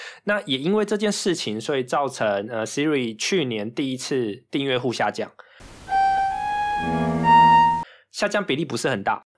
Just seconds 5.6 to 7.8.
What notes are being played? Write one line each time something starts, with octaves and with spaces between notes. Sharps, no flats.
G5
G#5
E2 E3 A#3
A#5